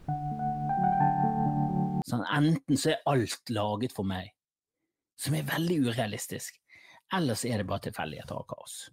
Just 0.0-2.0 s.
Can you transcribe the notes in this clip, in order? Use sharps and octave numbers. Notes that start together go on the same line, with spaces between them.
D3 F#5
A3
F#5
D3
G5
F#3
F#5
G5
D3 A5
A3
D3
F#3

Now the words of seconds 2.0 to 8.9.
Sånn, enten så er alt laget for meg, som er veldig urealistisk, eller så er det bare tilfeldigheter og kaos.